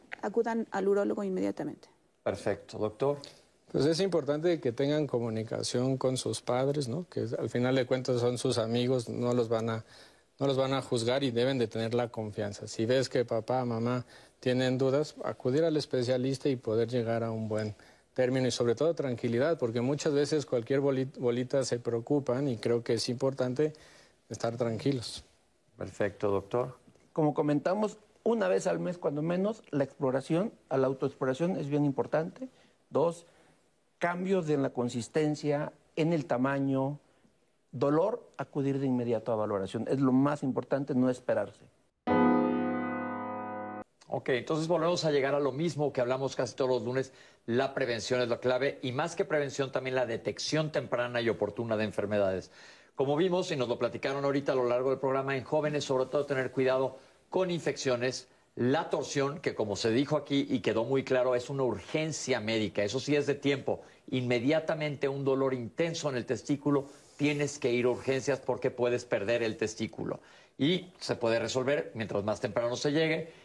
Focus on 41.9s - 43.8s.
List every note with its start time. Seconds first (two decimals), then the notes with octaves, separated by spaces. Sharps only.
42.07 G#2 F3 B3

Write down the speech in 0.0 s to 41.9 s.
acudan al urólogo inmediatamente. Perfecto, doctor. Pues es importante que tengan comunicación con sus padres, ¿no? Que al final de cuentas son sus amigos, no los van a no los van a juzgar y deben de tener la confianza. Si ves que papá, mamá tienen dudas, acudir al especialista y poder llegar a un buen término y sobre todo tranquilidad, porque muchas veces cualquier boli- bolita se preocupan y creo que es importante estar tranquilos. Perfecto, doctor. Como comentamos, una vez al mes, cuando menos, la exploración, a la autoexploración es bien importante. Dos, cambios en la consistencia, en el tamaño, dolor, acudir de inmediato a valoración. Es lo más importante, no esperarse.